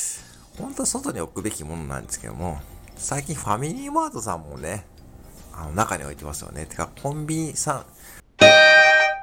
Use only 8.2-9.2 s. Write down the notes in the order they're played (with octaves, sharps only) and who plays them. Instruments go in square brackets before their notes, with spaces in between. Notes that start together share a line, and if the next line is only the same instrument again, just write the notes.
[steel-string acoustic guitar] D#5 [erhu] G5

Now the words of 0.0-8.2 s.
本当は外に置くべきものなんですけども、最近ファミリーマートさんもね、あの、中に置いてますよね。てか、コンビニさん、